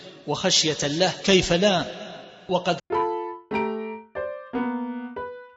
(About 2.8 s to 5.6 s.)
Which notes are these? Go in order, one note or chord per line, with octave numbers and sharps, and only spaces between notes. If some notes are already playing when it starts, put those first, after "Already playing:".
F4 A4 B5
A3 G4 A#5 D7
C5 D5
A#3 B3
B4